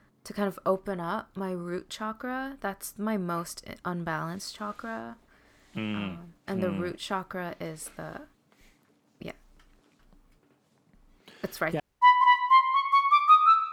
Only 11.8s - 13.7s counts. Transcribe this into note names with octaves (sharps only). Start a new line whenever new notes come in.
B5
C6
B5
C6
C#6
C#6
D6
D#6
E6